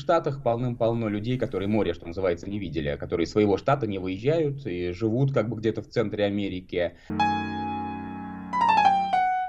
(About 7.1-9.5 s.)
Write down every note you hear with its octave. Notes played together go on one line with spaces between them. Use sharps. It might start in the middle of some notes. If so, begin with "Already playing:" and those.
Already playing: F#2 D#3 A3
G#5
B5
A#5
A5
G#5
G5
F#5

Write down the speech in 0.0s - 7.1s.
Штатах полным-полно людей, которые море, что называется, не видели, которые из своего штата не выезжают и живут как бы где-то в центре Америки.